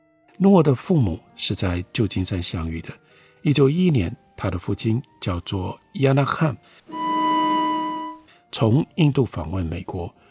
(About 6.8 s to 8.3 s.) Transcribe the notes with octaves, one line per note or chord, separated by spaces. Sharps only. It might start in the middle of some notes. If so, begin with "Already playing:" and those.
D#4 B5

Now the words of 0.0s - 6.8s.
努尔的父母是在旧金山相遇的。一九一一年，他的父亲叫做亚纳汉，